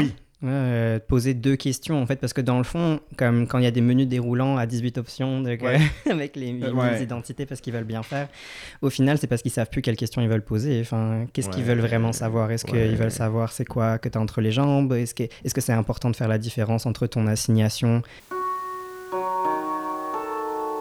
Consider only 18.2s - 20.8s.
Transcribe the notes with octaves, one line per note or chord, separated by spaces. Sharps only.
F#4
F#3
D#3
A4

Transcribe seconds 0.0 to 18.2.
Oui. Euh, poser deux questions en fait parce que dans le fond comme quand il y a des menus déroulants à 18 options Ouais. avec les, les Euh, ouais. identités parce qu'ils veulent bien faire au final c'est parce qu'ils savent plus quelles questions ils veulent poser enfin qu'est-ce qu'ils veulent vraiment savoir? Est-ce qu'ils veulent savoir c'est quoi que tu as entre les jambes? Est-ce que est-ce que c'est important de faire la différence entre ton assignation